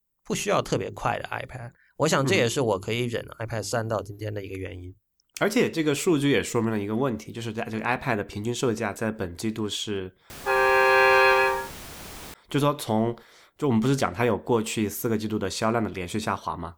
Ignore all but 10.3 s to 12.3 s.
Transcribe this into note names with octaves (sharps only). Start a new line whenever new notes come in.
G4 A#4 C5 G#5